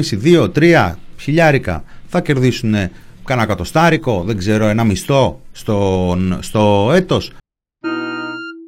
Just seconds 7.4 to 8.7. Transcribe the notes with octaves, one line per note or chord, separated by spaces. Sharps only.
B2 D#4 E4 F6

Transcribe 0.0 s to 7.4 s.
2, 3 χιλιάρικα θα κερδίσουν κάνα κατοστάρικο, δεν ξέρω, ένα μισθό στο, στο έτος.